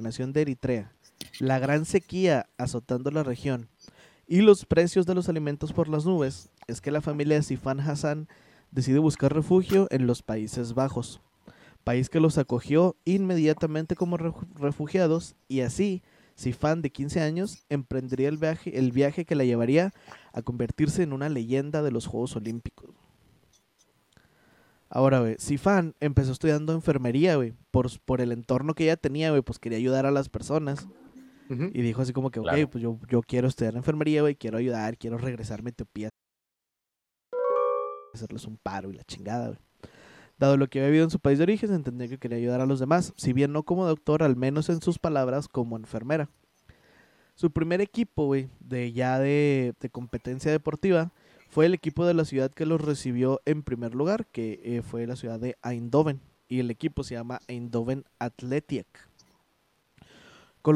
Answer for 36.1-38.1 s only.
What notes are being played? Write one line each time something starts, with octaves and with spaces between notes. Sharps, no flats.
B4
C#5
C#6
G#4
D6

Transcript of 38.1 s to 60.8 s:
hacerles un paro y la chingada, güey. Dado lo que había vivido en su país de origen, entendía que quería ayudar a los demás, si bien no como doctor, al menos en sus palabras, como enfermera. Su primer equipo, güey, de ya de, de competencia deportiva, fue el equipo de la ciudad que los recibió en primer lugar, que eh, fue la ciudad de Eindhoven. Y el equipo se llama Eindhoven Athletic. Con